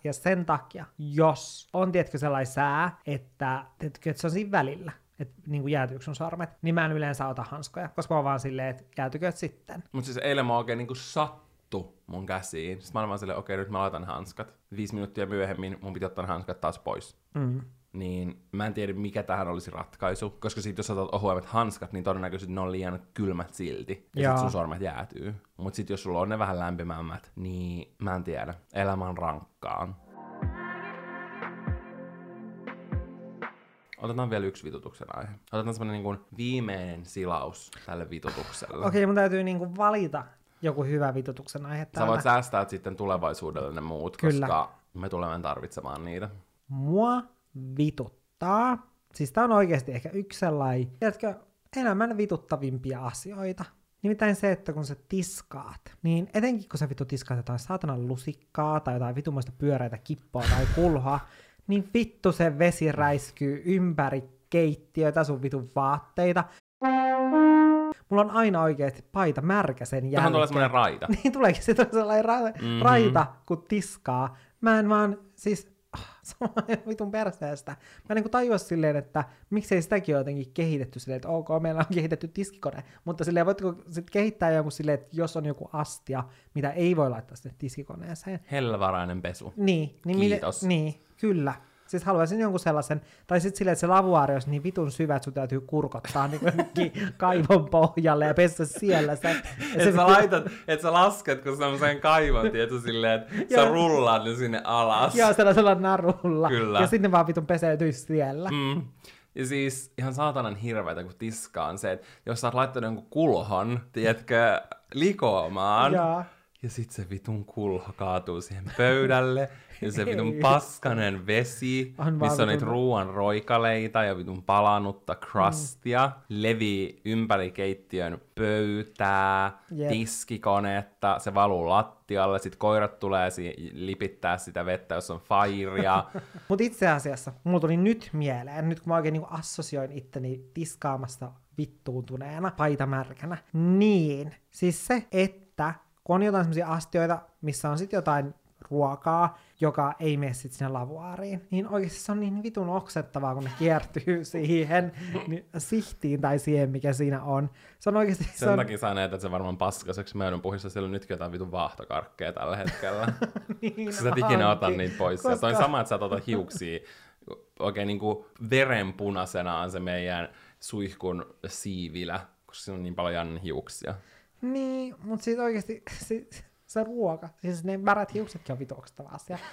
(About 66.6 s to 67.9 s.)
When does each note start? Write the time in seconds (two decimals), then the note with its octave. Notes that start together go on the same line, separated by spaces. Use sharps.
66.82 C4
67.33 D#4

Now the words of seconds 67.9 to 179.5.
Mulla on aina oikeasti paita märkä sen jälkeen. Tähän tulee semmoinen raita. Niin tuleekin se sellainen ra- mm-hmm. raita, kun tiskaa. Mä en vaan, siis se on ihan vitun perseestä. Mä en niin tajua silleen, että miksei sitäkin ole jotenkin kehitetty silleen, että ok, meillä on kehitetty tiskikone, mutta silleen voitko sit kehittää jonkun silleen, että jos on joku astia, mitä ei voi laittaa sinne tiskikoneeseen. Helvarainen pesu. Niin, niin, Kiitos. Miten, niin kyllä. Siis haluaisin jonkun sellaisen, tai sitten silleen, että se lavuaari olisi niin vitun syvä, että sun täytyy kurkottaa niin kaivon pohjalle ja pestä siellä. Se, ja Et sä laitat, et sä lasket kun semmoisen kaivon, tietysti silleen, että sä rullaat ne sinne alas. Joo, sellaisella narulla. Kyllä. Ja sitten vaan vitun peseytyisi siellä. Mm. Ja siis ihan saatanan hirveätä, kun tiskaan se, että jos sä oot laittanut jonkun kulhon, tiedätkö, likoamaan. Ja sit se vitun kulho kaatuu siihen pöydälle, ja se vitun paskanen vesi, On missä on niitä ruoan roikaleita ja vitun palanutta crustia, mm. levii ympäri keittiön pöytää, Jep. tiskikonetta, se valuu lattialle, sit koirat tulee si- lipittää sitä vettä, jos on fairia. Mutta itse asiassa, mulla tuli nyt mieleen, nyt kun mä oikein niinku assosioin itteni tiskaamasta vittuuntuneena, paita märkänä, niin siis se, että kun on jotain sellaisia astioita, missä on sitten jotain ruokaa, joka ei mene sitten sinne lavuaariin, niin oikeasti se on niin vitun oksettavaa, kun ne kiertyy siihen niin sihtiin tai siihen, mikä siinä on. Se on oikeasti... Sen se on, takia sä näet, että se varmaan paskaseksi. Joudun puhissa siellä on nytkin jotain vitun vaahtokarkkeja tällä hetkellä. niin Sä et ikinä ota niitä pois. Koska... Koska- Toi sama, että sä et ota hiuksia. Oikein niinku verenpunaisena on se meidän suihkun siivilä, koska siinä on niin paljon Jannin hiuksia. Niin, mutta siis oikeasti, siis, se ruoka. Siis ne märät hiuksetkin on vitu oksettava asia.